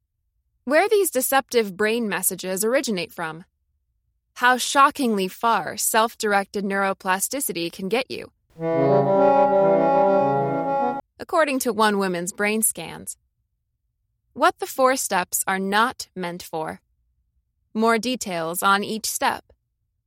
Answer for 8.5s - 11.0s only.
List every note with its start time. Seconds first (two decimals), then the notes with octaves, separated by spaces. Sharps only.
8.58 E3
8.73 C#3
8.87 G3
9.02 G3
9.17 C#4
9.32 G3
9.47 G3
9.60 E3
9.76 C#4
9.91 G3
10.06 C#4
10.20 C#3
10.35 E3
10.50 C#4
10.64 C#4
10.80 B3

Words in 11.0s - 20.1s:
according to one woman's brain scans. What the four steps are not meant for. More details on each step